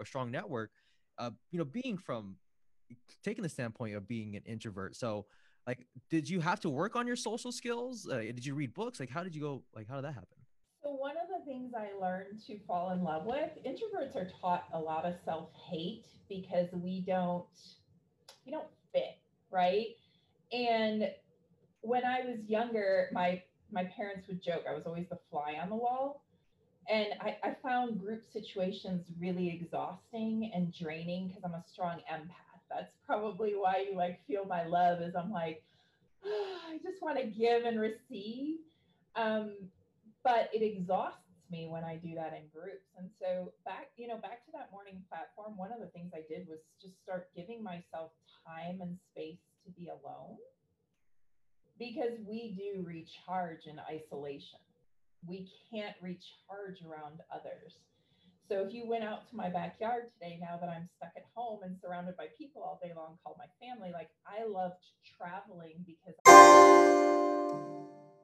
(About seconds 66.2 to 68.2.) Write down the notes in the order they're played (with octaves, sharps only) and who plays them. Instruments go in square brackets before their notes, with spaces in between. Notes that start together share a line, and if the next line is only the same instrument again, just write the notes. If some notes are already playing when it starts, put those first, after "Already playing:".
[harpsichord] D4 F4 G4 C5 C6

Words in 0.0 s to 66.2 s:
strong network, uh, you know, being from taking the standpoint of being an introvert. So like did you have to work on your social skills uh, did you read books like how did you go like how did that happen so one of the things i learned to fall in love with introverts are taught a lot of self-hate because we don't we don't fit right and when i was younger my my parents would joke i was always the fly on the wall and I, I found group situations really exhausting and draining because i'm a strong empath that's probably why you like feel my love is I'm like, oh, I just want to give and receive. Um, but it exhausts me when I do that in groups. And so back, you know, back to that morning platform, one of the things I did was just start giving myself time and space to be alone because we do recharge in isolation. We can't recharge around others. So if you went out to my backyard today, now that I'm stuck at home and surrounded by people all day long called my family, like I loved traveling because